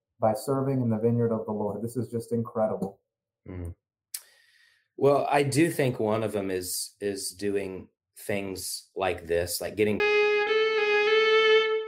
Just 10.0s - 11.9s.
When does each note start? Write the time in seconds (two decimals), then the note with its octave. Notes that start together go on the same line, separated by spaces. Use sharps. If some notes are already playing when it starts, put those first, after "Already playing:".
Already playing: G#4
10.48 A4
10.78 G#4
11.07 A4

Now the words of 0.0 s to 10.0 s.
by serving in the vineyard of the Lord. This is just incredible. Mm. Well, I do think one of them is is doing things like this, like getting